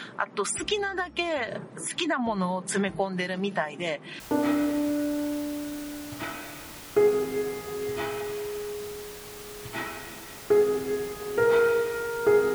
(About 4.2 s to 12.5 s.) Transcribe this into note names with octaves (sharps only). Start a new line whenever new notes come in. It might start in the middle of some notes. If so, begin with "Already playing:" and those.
D4
G#4
G#4
A#4
G#4